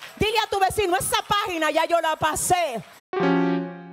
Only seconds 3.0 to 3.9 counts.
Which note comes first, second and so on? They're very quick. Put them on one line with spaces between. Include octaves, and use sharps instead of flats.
F#4 G4 F3 C#4